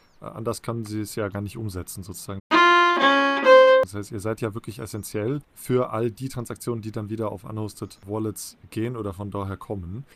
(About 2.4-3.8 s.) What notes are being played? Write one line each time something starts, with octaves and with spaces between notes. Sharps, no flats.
F4
C#4
C5